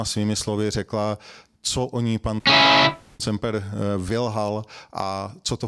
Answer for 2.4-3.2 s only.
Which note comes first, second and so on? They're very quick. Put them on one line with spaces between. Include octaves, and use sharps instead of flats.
C#4 C#3 E4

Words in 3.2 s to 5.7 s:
Semper eh, vylhal a co to